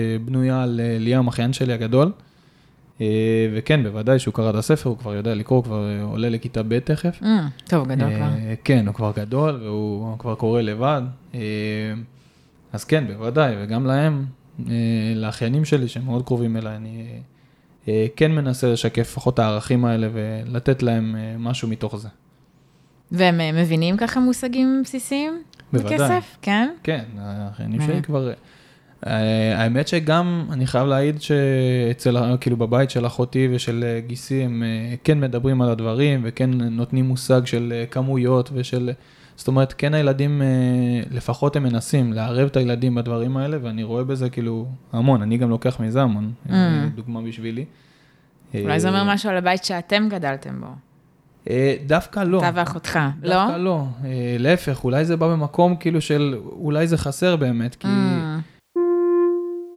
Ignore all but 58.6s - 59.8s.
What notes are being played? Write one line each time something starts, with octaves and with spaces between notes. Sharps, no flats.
F4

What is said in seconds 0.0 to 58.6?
בנויה על ליאם, אחיין שלי הגדול. אה, וכן, בוודאי שהוא קרא את הספר, הוא כבר יודע לקרוא, הוא כבר עולה לכיתה ב' תכף. אה, טוב, גדול כבר. אה, כן, הוא כבר גדול והוא כבר קורא לבד. אז כן, בוודאי, וגם להם, לאחיינים שלי שהם מאוד קרובים אליי, אני כן מנסה לשקף לפחות את הערכים האלה ולתת להם משהו מתוך זה. והם מבינים ככה מושגים בסיסיים? בוודאי. בכסף? כן? כן, האחיינים. שלי כבר... אה, האמת שגם, אני חייב להעיד שאצל, כאילו בבית של אחותי ושל אה, גיסי, הם אה, כן מדברים על הדברים וכן נותנים מושג של כמויות ושל... זאת אומרת, כן הילדים, לפחות הם מנסים לערב את הילדים בדברים האלה, ואני רואה בזה כאילו המון, אני גם לוקח מזה המון, Mm. דוגמה בשבילי. אולי זה אומר משהו על הבית שאתם גדלתם בו. דווקא לא. אתה ואחותך, לא? דווקא לא. להפך, אולי זה בא במקום כאילו של, אולי זה חסר באמת, כי... אה,